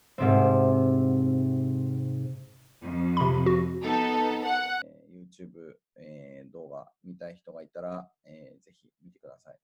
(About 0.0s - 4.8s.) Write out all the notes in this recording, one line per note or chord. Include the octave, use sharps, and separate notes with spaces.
G#2 C3 C4
F2
C3 B5
F#4
B3 D#4 A4
F#5